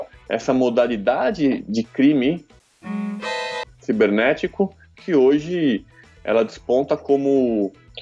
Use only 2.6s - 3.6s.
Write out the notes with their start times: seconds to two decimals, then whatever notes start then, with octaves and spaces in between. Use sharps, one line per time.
2.83 F#3 G#3
3.21 B4 C5 D#5 E5 A5